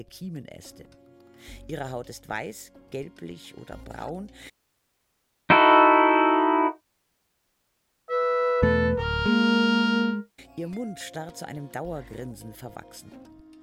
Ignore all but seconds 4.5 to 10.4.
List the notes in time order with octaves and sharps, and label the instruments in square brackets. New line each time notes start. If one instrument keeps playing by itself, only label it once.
[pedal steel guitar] D#4 E4 F#4 A4
[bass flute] B4 [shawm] E5
[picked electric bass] E2 B2 A3 [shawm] A4
[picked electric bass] D1 [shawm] A#4
[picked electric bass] G#3 [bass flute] A#3